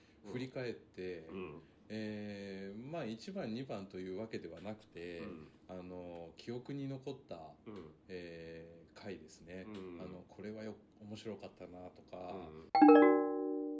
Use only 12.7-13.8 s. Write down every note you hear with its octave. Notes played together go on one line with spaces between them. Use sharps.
G5
D4
A#4
D5
F#4